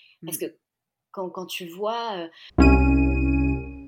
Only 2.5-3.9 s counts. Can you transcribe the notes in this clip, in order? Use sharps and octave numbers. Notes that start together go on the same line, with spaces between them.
C2 C#4 D#7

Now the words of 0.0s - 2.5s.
Parce mmh. que quand, tu vois euh,